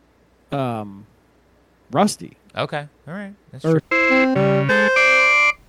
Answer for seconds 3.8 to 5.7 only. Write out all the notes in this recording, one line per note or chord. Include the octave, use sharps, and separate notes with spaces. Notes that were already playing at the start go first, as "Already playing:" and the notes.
E4 C5
C4
C#3 G3
G#3 A4 C5
D5 C6 D6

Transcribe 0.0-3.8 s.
um, Rusty Okay, all right, that's or true.